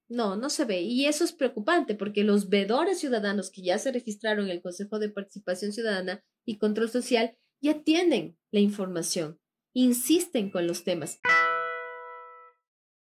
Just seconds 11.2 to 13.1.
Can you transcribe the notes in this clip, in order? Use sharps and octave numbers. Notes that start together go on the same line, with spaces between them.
B4 E5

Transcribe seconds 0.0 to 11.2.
No, no se ve. Y eso es preocupante porque los vedores ciudadanos que ya se registraron en el Consejo de Participación Ciudadana y Control Social ya tienen la información, insisten con los temas.